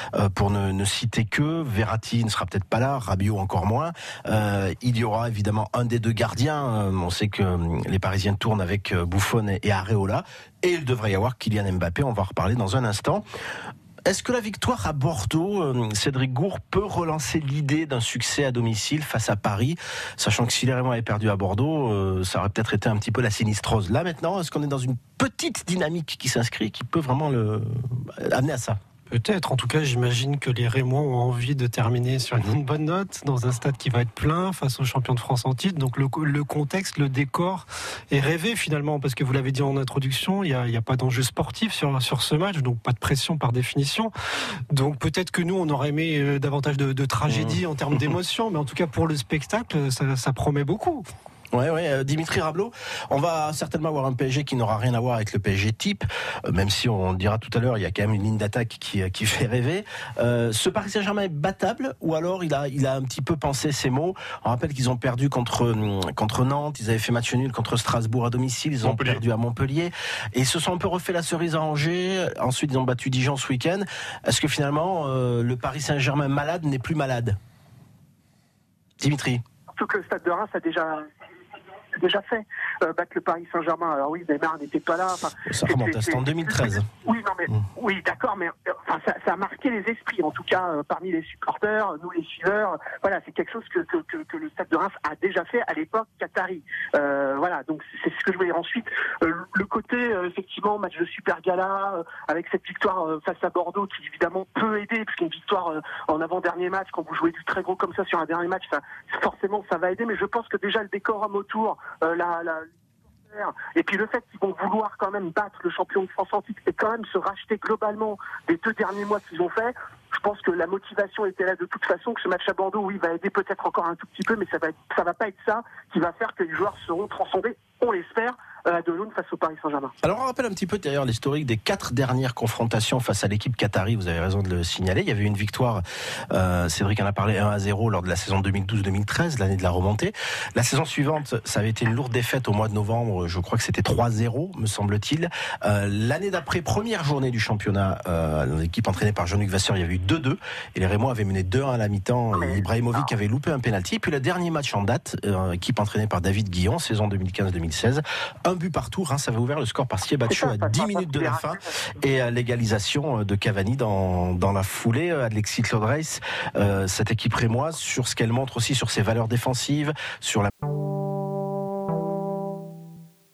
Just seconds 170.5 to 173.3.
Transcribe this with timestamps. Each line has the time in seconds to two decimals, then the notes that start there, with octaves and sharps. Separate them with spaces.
170.62 D3 G3
171.88 E3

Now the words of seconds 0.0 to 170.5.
euh, pour ne, ne, citer que. Verratti ne sera peut-être pas là, Rabiot encore moins. Euh, il y aura évidemment un des deux gardiens. Euh, on sait que les Parisiens tournent avec Buffon et Areola. Et il devrait y avoir Kylian Mbappé, on va en reparler dans un instant. Est-ce que la victoire à Bordeaux, euh, Cédric Gour, peut relancer l'idée d'un succès à domicile face à Paris, sachant que si les Rémois perdu à Bordeaux, euh, ça aurait peut-être été un petit peu la sinistrose. Là maintenant, est-ce qu'on est dans une petite dynamique qui s'inscrit, qui peut vraiment le amener à ça? Peut-être. En tout cas, j'imagine que les Rémois ont envie de terminer sur une bonne note dans un stade qui va être plein face aux champions de France en titre. Donc le, le contexte, le décor est rêvé finalement parce que vous l'avez dit en introduction, il n'y a, a, pas d'enjeu sportif sur, sur ce match, donc pas de pression par définition. Donc peut-être que nous, on aurait aimé euh, davantage de, de tragédie en termes d'émotion, mais en tout cas pour le spectacle, ça, ça promet beaucoup. Ouais, ouais, euh, Dimitri Rablot, on va certainement avoir un PSG qui n'aura rien à voir avec le PSG type, euh, même si on dira tout à l'heure, il y a quand même une ligne d'attaque qui, qui fait rêver. Euh, ce Paris Saint-Germain est battable ou alors il a, il a un petit peu pensé ses mots On rappelle qu'ils ont perdu contre, contre Nantes, ils avaient fait match nul contre Strasbourg à domicile, ils ont perdu à Montpellier et ils se sont un peu refait la cerise à Angers. Ensuite, ils ont battu Dijon ce week-end. Est-ce que finalement, euh, le Paris Saint-Germain malade n'est plus malade? Dimitri Surtout que le Stade de Reims a déjà déjà fait euh, battre le Paris Saint-Germain. Alors oui, Neymar n'était pas là. Enfin, ça remonte, c'était en 2013. Oui, non mais mmh. oui, d'accord, mais enfin, ça, ça, a marqué les esprits, en tout cas euh, parmi les supporters, nous les suiveurs. Voilà, c'est quelque chose que, que, que, que, le Stade de Reims a déjà fait à l'époque Qatari. Euh, voilà, donc c'est ce que je voulais dire. Ensuite, euh, le côté euh, effectivement match de super gala euh, avec cette victoire face à Bordeaux qui évidemment peut aider, parce qu'une victoire en avant-dernier match quand vous jouez du très gros comme ça sur un dernier match, ça, forcément ça va aider. Mais je pense que déjà le décorum autour, la, la et puis le fait qu'ils vont vouloir quand même battre le champion de France en titre et quand même se racheter globalement des deux derniers mois qu'ils ont fait, je pense que la motivation était là de toute façon, que ce match à Bordeaux, oui, va aider peut-être encore un tout petit peu, mais ça va, ça va pas être ça qui va faire que les joueurs seront transcendés, on l'espère, à Dologne face au Paris Saint-Germain. Alors on rappelle un petit peu d'ailleurs l'historique des quatre dernières confrontations face à l'équipe Qatari, vous avez raison de le signaler. Il y avait une victoire, euh, Cédric en a parlé 1 à 0 lors de la saison 2012-2013, l'année de la remontée. La saison suivante, ça avait été une lourde défaite au mois de novembre, je crois que c'était 3-0, me semble-t-il. Euh, l'année d'après, première journée du championnat, euh, l'équipe entraînée par Jean-Luc Vasseur, il y avait eu 2-2, et les Rémois avaient mené 2-1 à la mi-temps, et Ibrahimovic avait loupé un penalty. Et puis le dernier match en date, euh, équipe entraînée par David Guillon, saison 2015-2016, un but partout, Reims avait ouvert le score par Siebatchou à 10 minutes de la fin et à l'égalisation de Cavani dans, dans la foulée. Alexis Claude euh, cette équipe rémoise, sur ce qu'elle montre aussi sur ses valeurs défensives, sur la